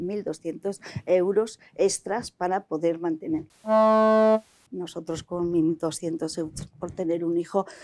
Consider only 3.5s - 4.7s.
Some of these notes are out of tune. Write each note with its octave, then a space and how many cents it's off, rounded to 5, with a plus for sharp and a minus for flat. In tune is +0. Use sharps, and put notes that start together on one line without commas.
A3 -15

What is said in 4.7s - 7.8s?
Nosotros con 1.200 euros por tener un hijo,